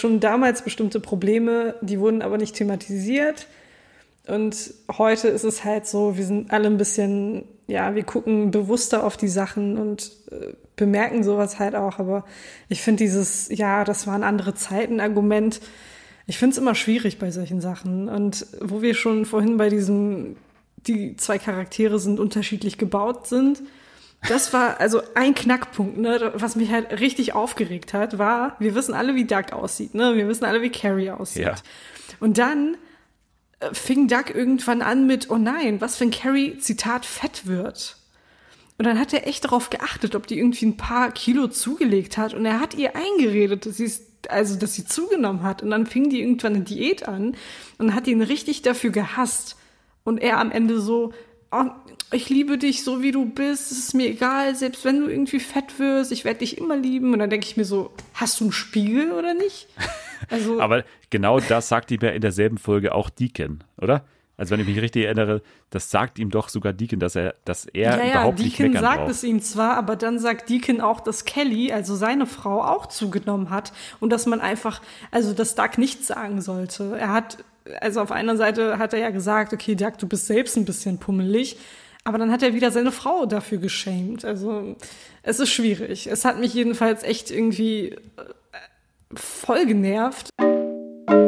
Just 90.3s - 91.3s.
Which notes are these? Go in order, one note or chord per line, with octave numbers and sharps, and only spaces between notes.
A#3 D#4 G4 D5
G#3 D#4 G#4 D5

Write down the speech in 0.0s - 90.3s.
schon damals bestimmte Probleme, die wurden aber nicht thematisiert. Und heute ist es halt so, wir sind alle ein bisschen, ja, wir gucken bewusster auf die Sachen und äh, bemerken sowas halt auch. Aber ich finde dieses, ja, das waren andere Zeiten Argument. Ich finde es immer schwierig bei solchen Sachen. Und wo wir schon vorhin bei diesem, die zwei Charaktere sind unterschiedlich gebaut sind, das war also ein Knackpunkt, ne, was mich halt richtig aufgeregt hat, war, wir wissen alle, wie Doug aussieht, ne, wir wissen alle, wie Carrie aussieht. Ja. Und dann äh, fing Doug irgendwann an mit, oh nein, was wenn Carrie, Zitat, fett wird? Und dann hat er echt darauf geachtet, ob die irgendwie ein paar Kilo zugelegt hat. Und er hat ihr eingeredet, dass sie also, dass sie zugenommen hat. Und dann fing die irgendwann eine Diät an und hat ihn richtig dafür gehasst. Und er am Ende so, oh, ich liebe dich so wie du bist, es ist mir egal, selbst wenn du irgendwie fett wirst, ich werde dich immer lieben. Und dann denke ich mir so, hast du einen Spiegel oder nicht? Also, Aber genau das sagt ihm ja in derselben Folge auch Deacon, oder? Also wenn ich mich richtig erinnere, das sagt ihm doch sogar Deacon, dass er, dass er ja, ja, überhaupt nicht Deacon meckern sagt braucht. es ihm zwar, aber dann sagt Deacon auch, dass Kelly, also seine Frau, auch zugenommen hat und dass man einfach, also dass Doug nichts sagen sollte. Er hat, also auf einer Seite hat er ja gesagt, okay, Doug, du bist selbst ein bisschen pummelig, aber dann hat er wieder seine Frau dafür geschämt. Also es ist schwierig. Es hat mich jedenfalls echt irgendwie voll genervt